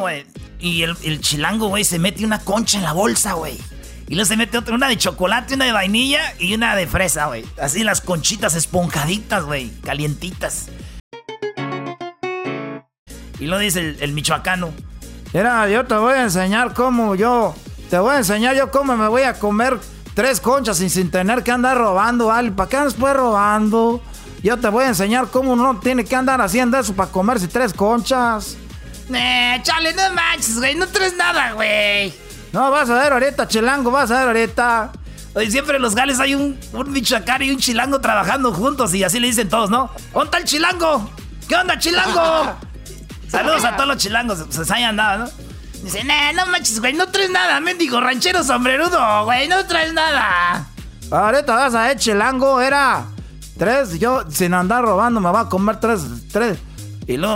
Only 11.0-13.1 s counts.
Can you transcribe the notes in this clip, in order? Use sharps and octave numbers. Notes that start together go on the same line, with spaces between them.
A#4
A4
G#4
C#3 F#3 A3 C#4 F#4
F#4
F4
F4
F#4
C#3 E3 A3 C#4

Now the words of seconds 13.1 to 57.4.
Y luego dice el, michoacano. Mira, yo te voy a enseñar cómo yo... Te voy a enseñar yo cómo me voy a comer tres conchas sin, sin tener que andar robando, ¿vale? ¿Para qué andas pues robando? Yo te voy a enseñar cómo uno tiene que andar haciendo eso para comerse tres conchas. Eh, chale, no manches, güey, no traes nada, güey. No, vas a ver ahorita, chilango, vas a ver ahorita. Oye, siempre en los gales hay un, un michoacán y un chilango trabajando juntos y así le dicen todos, ¿no? ¿Dónde está el chilango? ¿Qué onda, chilango? Saludos a todos los chilangos, se hayan dado, ¿no? Dicen, eh, no manches, güey, no traes nada, mendigo ranchero sombrerudo, güey, no traes nada. Ahorita vas a ver, chilango, era tres, yo sin andar robando me voy a comer tres, tres. Y luego